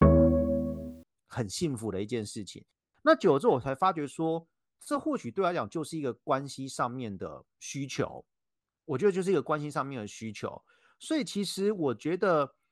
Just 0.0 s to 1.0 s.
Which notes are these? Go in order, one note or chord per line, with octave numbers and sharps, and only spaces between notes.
D#2 D#3 G#3 B3 E4 C#5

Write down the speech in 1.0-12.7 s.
很幸福的一件事情。那久了之后，我才发觉说，这或许对来讲就是一个关系上面的需求。我觉得就是一个关系上面的需求。所以其实我觉得，